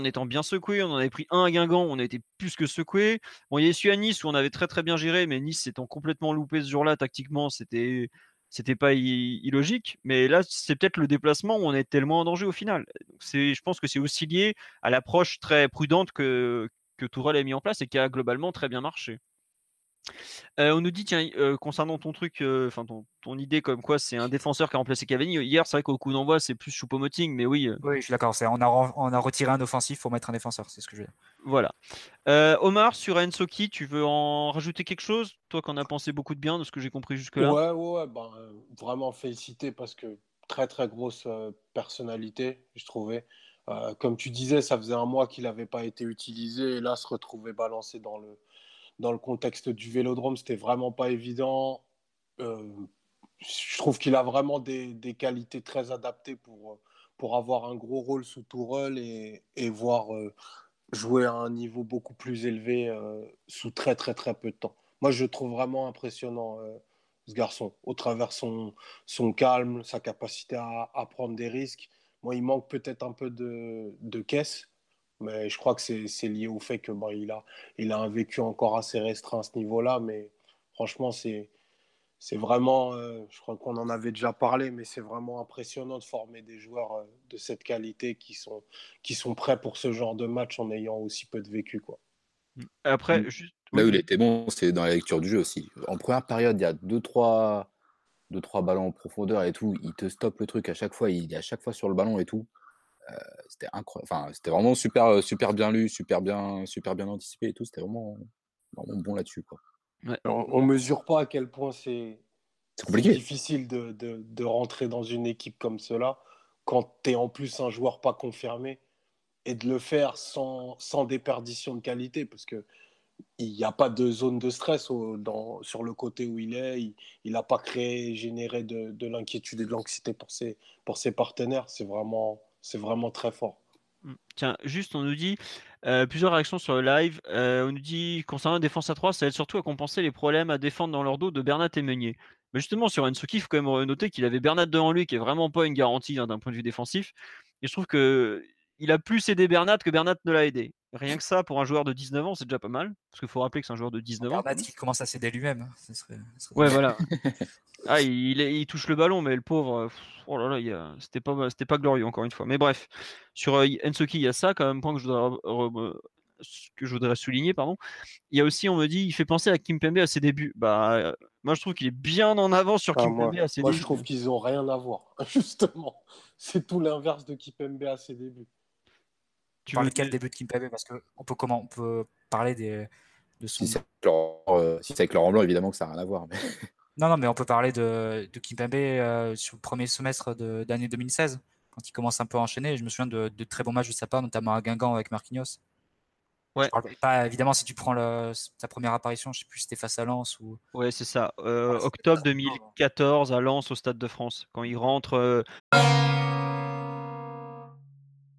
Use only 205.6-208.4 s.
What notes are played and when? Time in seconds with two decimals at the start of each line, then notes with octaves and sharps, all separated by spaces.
205.72 C#3 A#3 B3 C#4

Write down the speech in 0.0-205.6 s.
étant bien secoué, on en avait pris un à Guingamp, on a été plus que secoué. Bon, il y a celui à Nice où on avait très très bien géré, mais Nice s'étant complètement loupé ce jour-là, tactiquement, c'était c'était pas illogique. Mais là, c'est peut-être le déplacement où on est tellement en danger au final. C'est, je pense que c'est aussi lié à l'approche très prudente que, que Tourelle a mis en place et qui a globalement très bien marché. Euh, on nous dit, tiens, euh, concernant ton truc, euh, enfin ton, idée comme quoi c'est un défenseur qui a remplacé Cavani. Hier, c'est vrai qu'au coup d'envoi, c'est plus Choupo-Moting, mais oui. Oui, je suis d'accord. On a, on a retiré un offensif pour mettre un défenseur, c'est ce que je veux dire. Voilà. Omar, sur Ensoki, tu veux en rajouter quelque chose? Toi qui en as pensé beaucoup de bien de ce que j'ai compris jusque-là. Ouais, ouais, ben, vraiment félicité parce que très très grosse personnalité, je trouvais. comme tu disais, ça faisait un mois qu'il n'avait pas été utilisé et là, se retrouver balancé dans le dans le contexte du vélodrome, c'était vraiment pas évident. Euh, je trouve qu'il a vraiment des, des, qualités très adaptées pour, pour avoir un gros rôle sous Tourelle et, et voir euh, jouer à un niveau beaucoup plus élevé euh, sous très très très peu de temps. Moi, je trouve vraiment impressionnant ce garçon, au travers son, son calme, sa capacité à, à prendre des risques. Moi, il manque peut-être un peu de, de caisse, mais je crois que c'est lié au fait que bon, il, a, il a un vécu encore assez restreint à ce niveau-là. Mais franchement, c'est c'est vraiment, euh, je crois qu'on en avait déjà parlé, mais c'est vraiment impressionnant de former des joueurs euh, de cette qualité qui sont, qui sont prêts pour ce genre de match en ayant aussi peu de vécu. Quoi. Après, Mm. juste... Là où il était bon, c'est dans la lecture du jeu aussi. En première période, il y a 2-3 deux, trois ballons en profondeur et tout. Il te stoppe le truc à chaque fois. Il est à chaque fois sur le ballon et tout. Euh, c'était incroyable. Enfin, c'était vraiment super, super bien lu, super bien, super bien anticipé et tout. C'était vraiment, vraiment bon là-dessus. Quoi. Ouais. On, ne mesure pas à quel point c'est compliqué. difficile de, de, de, rentrer dans une équipe comme cela quand tu es en plus un joueur pas confirmé et de le faire sans, sans déperdition de qualité parce que il n'y a pas de zone de stress au, dans, sur le côté où il est. Il n'a pas créé, généré de, de l'inquiétude et de l'anxiété pour ses, pour ses partenaires. C'est vraiment, c'est vraiment très fort. Tiens, juste, on nous dit euh, plusieurs réactions sur le live. Euh, on nous dit concernant la défense à 3, ça aide surtout à compenser les problèmes à défendre dans leur dos de Bernat et Meunier. Mais justement, sur Ensuki, il faut quand même noter qu'il avait Bernat devant lui, qui est vraiment pas une garantie hein, d'un point de vue défensif. Et je trouve que il a plus aidé Bernat que Bernat ne l'a aidé. Rien que ça, pour un joueur de 19 ans, c'est déjà pas mal. Parce qu'il faut rappeler que c'est un joueur de 19 Bernat ans. Bernat qui commence à s'aider lui-même. Serait, serait ouais, voilà. ah, il, il, il, touche le ballon, mais le pauvre, oh là là, c'était pas, c'était pas glorieux encore une fois. Mais bref, sur euh, Ensoki, il y a ça quand même point que je voudrais, que je voudrais souligner, pardon. Il y a aussi, on me dit, il fait penser à Kim Pembe à ses débuts. Bah, euh, moi, je trouve qu'il est bien en avance sur ah, Kim moi, Pembe à ses moi, débuts. je trouve qu'ils ont rien à voir, justement. C'est tout l'inverse de Kim Pembe à ses débuts. Tu parles quel début de Kim Pembe Parce qu'on peut comment on peut parler des de son. Si c'est euh, si avec Laurent Blanc, évidemment que ça n'a rien à voir. Mais... Non, non, mais on peut parler de, de Kim Pembe euh, sur le premier semestre d'année 2016, quand il commence un peu à enchaîner. Je me souviens de, de très bons matchs de sa part, notamment à Guingamp avec Marquinhos. Ouais. Pas, évidemment, si tu prends le, sa première apparition, je sais plus si c'était face à Lens ou. Ouais, c'est ça. Euh, ah, octobre 2014 à Lens au Stade de France, quand il rentre euh,